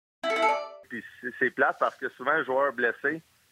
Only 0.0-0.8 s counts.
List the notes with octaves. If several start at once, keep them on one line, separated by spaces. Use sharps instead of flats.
E4
A4
E4
A4
D5